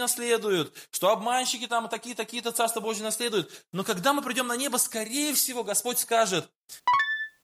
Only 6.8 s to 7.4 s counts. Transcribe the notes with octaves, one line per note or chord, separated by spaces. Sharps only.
B5
C#6
A6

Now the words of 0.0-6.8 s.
наследуют, что обманщики там такие-такие-то Царство Божие наследуют. Но когда мы придем на небо, скорее всего, Господь скажет,